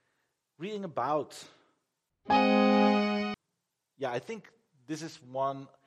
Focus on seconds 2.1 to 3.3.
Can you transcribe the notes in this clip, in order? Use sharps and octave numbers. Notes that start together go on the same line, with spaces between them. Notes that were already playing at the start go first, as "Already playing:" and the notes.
G#3 C4 D#5 F#5 G#5